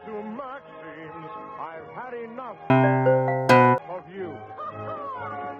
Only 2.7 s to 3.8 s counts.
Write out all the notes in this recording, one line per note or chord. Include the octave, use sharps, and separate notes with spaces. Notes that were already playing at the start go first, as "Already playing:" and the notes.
Already playing: C3 B5
D5
C5
F5
B2 C5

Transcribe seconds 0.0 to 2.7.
to Maxim's. I've had enough